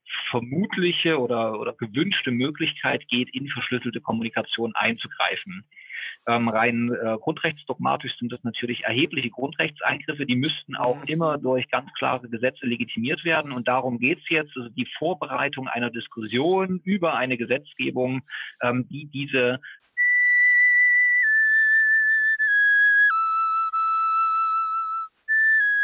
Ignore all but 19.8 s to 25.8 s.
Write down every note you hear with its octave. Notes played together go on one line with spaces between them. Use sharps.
B6
A6
A6
G#6
E6
E6
A6
G#6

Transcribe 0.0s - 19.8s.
vermutliche oder, oder gewünschte Möglichkeit geht, in verschlüsselte Kommunikation einzugreifen. Ähm, rein äh, grundrechtsdogmatisch sind das natürlich erhebliche Grundrechtseingriffe, die müssten auch mhm. immer durch ganz klare Gesetze legitimiert werden. Und darum geht's jetzt, also die Vorbereitung einer Diskussion über eine Gesetzgebung, ähm, die diese